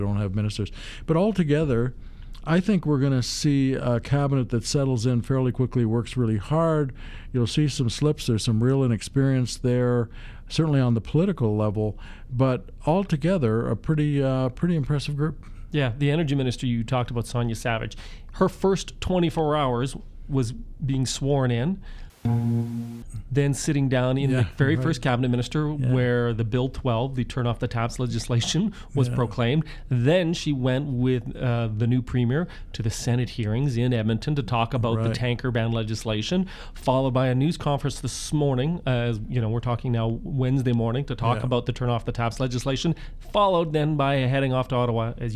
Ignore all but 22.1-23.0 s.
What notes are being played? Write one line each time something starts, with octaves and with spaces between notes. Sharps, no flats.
A#2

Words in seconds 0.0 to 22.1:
don't have ministers. But altogether, I think we're going to see a cabinet that settles in fairly quickly, works really hard. You'll see some slips. There's some real inexperience there, certainly on the political level, but altogether, a pretty, uh, pretty impressive group. Yeah, the energy minister you talked about, Sonya Savage. Her first 24 hours was being sworn in,